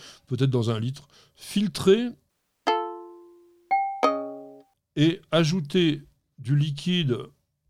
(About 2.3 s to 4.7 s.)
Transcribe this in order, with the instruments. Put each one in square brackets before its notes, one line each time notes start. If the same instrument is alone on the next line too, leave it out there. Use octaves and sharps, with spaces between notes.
[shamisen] F4 A4
[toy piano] G5
[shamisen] C#3 D#5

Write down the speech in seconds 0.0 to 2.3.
peut-être dans un litre, filtrer